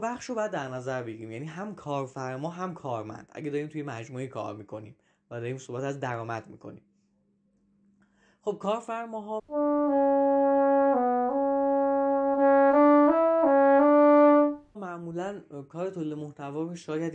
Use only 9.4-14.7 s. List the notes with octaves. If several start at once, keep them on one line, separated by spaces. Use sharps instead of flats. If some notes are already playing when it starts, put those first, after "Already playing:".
D4
C#4
B3
C#4
C#4
D4
E4
C#4
D4